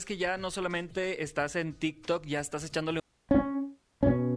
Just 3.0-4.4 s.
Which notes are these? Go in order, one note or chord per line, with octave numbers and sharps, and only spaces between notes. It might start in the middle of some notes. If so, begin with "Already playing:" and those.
C#4
B2 C#4